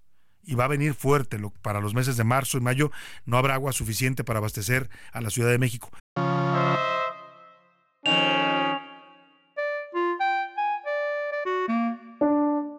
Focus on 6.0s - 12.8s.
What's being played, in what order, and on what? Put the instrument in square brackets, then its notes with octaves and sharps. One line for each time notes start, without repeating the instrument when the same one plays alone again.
[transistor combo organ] C#3 F3
[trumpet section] C5 D#5 E5
[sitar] F2 D#3 [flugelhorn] C#4 [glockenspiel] F7
[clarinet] D5
F4
G5
G#5
D5
D5
F#4
A#3
[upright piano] D4